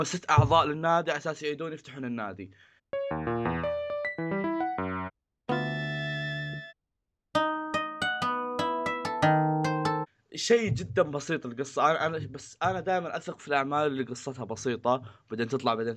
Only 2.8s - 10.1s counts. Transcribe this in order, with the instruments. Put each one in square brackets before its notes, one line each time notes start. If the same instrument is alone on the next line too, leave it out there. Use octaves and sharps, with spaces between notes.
[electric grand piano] C#5
D#2
A#2
E2
D5
D5
B6
E3
G3
E4
F#5
F#2
[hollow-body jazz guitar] D2 [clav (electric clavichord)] B3 F4 [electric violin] E5 A6
[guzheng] D#4
D#5
F#5
B3
E4
E5
A4
D#3
C5
A4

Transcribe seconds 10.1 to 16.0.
شيء جدا بسيط القصة. أنا أنا بس أنا دائما أثق في الأعمال اللي قصتها بسيطة بعدين تطلع بعدين